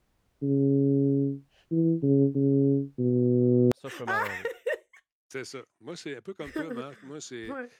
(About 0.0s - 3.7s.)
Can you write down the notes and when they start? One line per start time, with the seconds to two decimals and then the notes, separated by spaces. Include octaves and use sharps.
0.42 C#3
1.71 E3
2.03 C#3
2.35 C#3
2.99 B2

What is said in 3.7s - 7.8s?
Ça, je peux! C'est ça. Moi, c'est un peu comme toi, Marc. Moi, c'est Ouais.